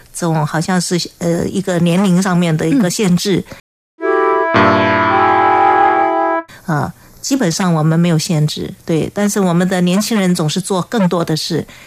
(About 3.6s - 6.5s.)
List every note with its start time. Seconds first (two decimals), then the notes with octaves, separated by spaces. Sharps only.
4.01 E4 F#4 G4 A4
4.54 G2 A#2 A5
5.09 F#4 G#4 G5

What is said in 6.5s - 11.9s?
啊，基本上我们没有限制。对，但是我们的年轻人总是做更多的事。